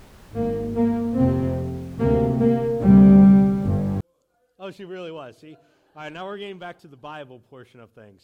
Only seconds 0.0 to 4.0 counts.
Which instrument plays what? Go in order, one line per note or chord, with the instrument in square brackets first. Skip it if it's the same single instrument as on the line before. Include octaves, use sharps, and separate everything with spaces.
[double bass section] G#1 G#2 A#3
A#3
F1 F2 C3 C4
D2 C3 A#3
A#3
D2 C3 G3
G1 G2